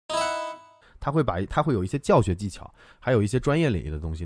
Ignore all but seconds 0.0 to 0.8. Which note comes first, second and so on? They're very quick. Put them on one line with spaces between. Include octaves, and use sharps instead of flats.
D#4 E4 E5 F#5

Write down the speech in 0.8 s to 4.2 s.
他会把他会有一些教学技巧，还有一些专业领域的东西。